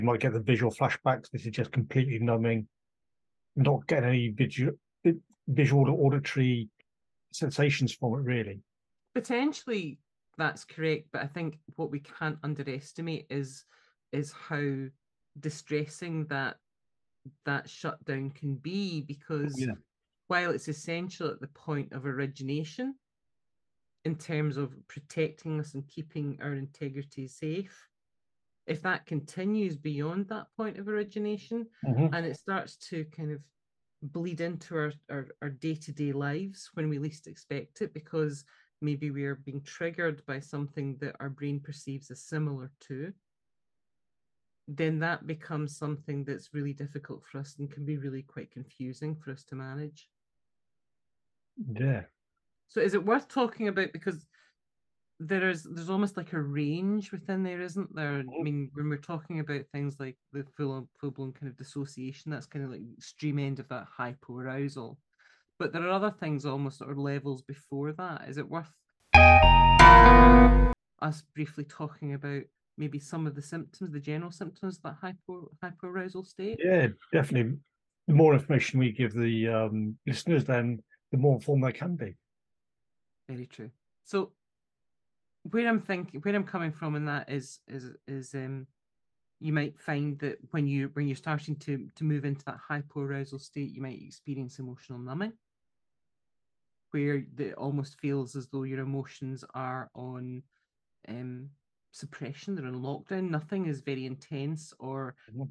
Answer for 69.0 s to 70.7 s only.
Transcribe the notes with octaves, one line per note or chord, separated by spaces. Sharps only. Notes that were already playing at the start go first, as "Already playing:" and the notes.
E2 D#5 G5 G#5
F1 A#5
G1 E2 A#2 A#3
B3